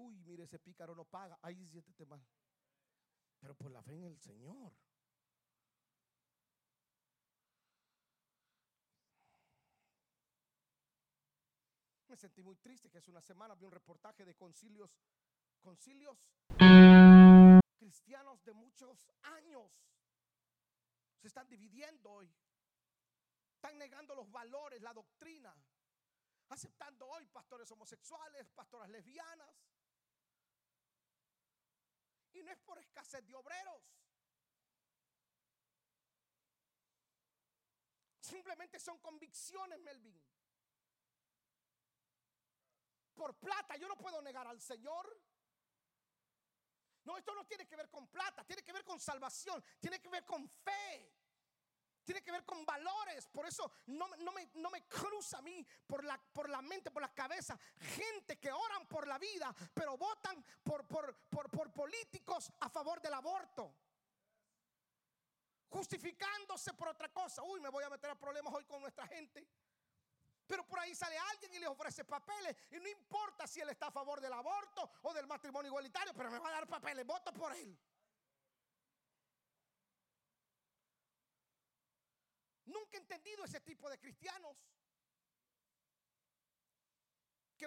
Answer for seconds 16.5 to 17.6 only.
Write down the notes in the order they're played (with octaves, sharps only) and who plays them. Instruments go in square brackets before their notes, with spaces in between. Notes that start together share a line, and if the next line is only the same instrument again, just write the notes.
[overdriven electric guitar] F#3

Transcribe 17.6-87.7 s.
cristianos de muchos años. Se están dividiendo hoy. Están negando los valores, la doctrina. Aceptando hoy pastores homosexuales, pastoras lesbianas. Y no es por escasez de obreros. Simplemente son convicciones, Melvin por plata. Yo no puedo negar al Señor. No, esto no tiene que ver con plata, tiene que ver con salvación, tiene que ver con fe. Tiene que ver con valores. Por eso no, me, cruza a mí por la, por la mente, por la cabeza. Gente que oran por la vida, pero votan por, por, por, por políticos a favor del aborto. Justificándose por otra cosa. Uy, me voy a meter a problemas hoy con nuestra gente. Pero por ahí sale alguien y le ofrece papeles. Y no importa si él está a favor del aborto o del matrimonio igualitario, pero me va a dar papeles. Voto por él. Nunca he entendido ese tipo de cristianos. Que